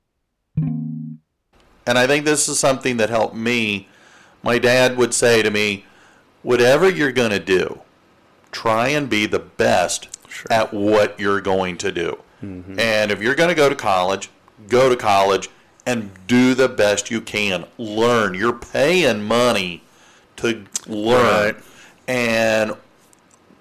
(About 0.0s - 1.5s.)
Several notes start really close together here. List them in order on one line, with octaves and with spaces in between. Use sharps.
D#3 C4 A#3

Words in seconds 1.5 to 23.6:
And I think this is something that helped me. My dad would say to me, whatever you're going to do, try and be the best Sure. at what you're going to do. And if you're going to go to college, go to college and do the best you can. Learn. You're paying money to learn. Right. And